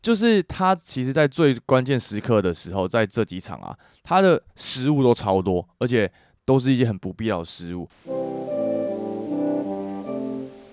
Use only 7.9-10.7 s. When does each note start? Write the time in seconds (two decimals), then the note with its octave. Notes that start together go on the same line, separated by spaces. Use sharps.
8.07 C3 E3 G3 C4 C5
8.47 A2 E3 C4 D5
8.85 A2 G3 D4
9.25 C3 E3 G3 D4
9.64 G2 G3 D4
10.03 C3 A3 C4 D5